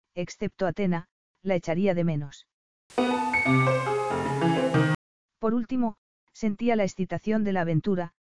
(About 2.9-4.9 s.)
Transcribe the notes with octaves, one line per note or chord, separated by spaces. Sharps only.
B3
A5
C#7
C3
C5
G#4
F1
C#3
E3
C4
D#3